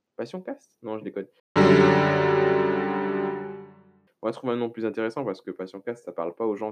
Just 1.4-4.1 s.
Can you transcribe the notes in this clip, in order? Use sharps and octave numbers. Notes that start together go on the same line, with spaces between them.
F#2 D3 F#3 G3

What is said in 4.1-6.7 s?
On va trouver un nom plus intéressant parce que passioncast, ça parle pas aux gens,